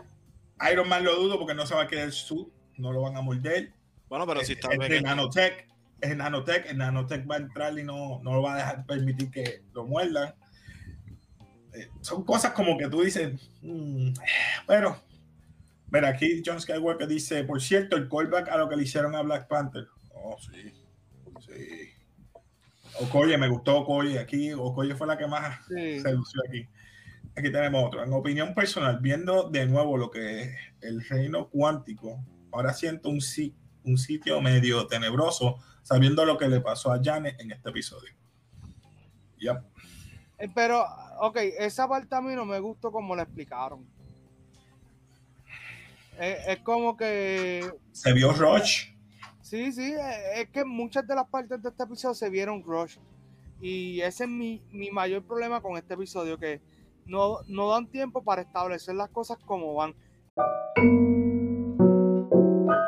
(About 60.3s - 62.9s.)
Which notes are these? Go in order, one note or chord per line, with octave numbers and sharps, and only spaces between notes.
D5 D#5 F#5 D6
G1 A#3 B5 C#7 E7
F#3 B3
F#3 E4 G4 C5
E5 D#6 F#6 G6